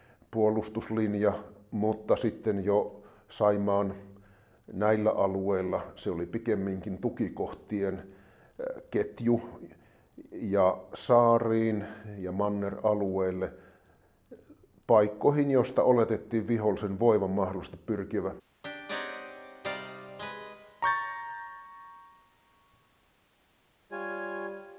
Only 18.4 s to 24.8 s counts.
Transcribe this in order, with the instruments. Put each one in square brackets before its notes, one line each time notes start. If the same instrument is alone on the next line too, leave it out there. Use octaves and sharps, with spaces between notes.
[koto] D4 G4
C4 D#4 G4 C#5 D5 F#5
C3 G3 D#4 D5 F5
G#3 B4
[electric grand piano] A#5 C#6 G6 A6
[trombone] G3 [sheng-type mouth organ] F4 C#5 G#5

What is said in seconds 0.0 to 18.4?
puolustuslinja, mutta sitten jo Saimaan näillä alueilla se oli pikemminkin tukikohtien ketju, ja saariin ja manner-alueelle paikkoihin, josta oletettiin vihollisen voivan mahdollisesti pyrkiä,